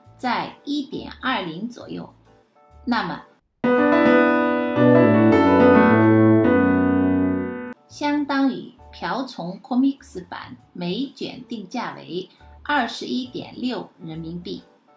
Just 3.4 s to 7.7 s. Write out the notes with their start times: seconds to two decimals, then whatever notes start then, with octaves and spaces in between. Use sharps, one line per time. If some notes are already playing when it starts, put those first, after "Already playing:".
3.64 B3
3.78 D4
3.92 E4
4.05 B3
4.76 B2 D4
4.95 E4
5.04 A2
5.14 F#4
5.32 F#2 A4
5.46 B4
5.60 B3
5.75 A3
5.88 A2
6.44 F#2 B3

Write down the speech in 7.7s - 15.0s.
相当于瓢虫 Comics 版每卷定价为 21.6人民币，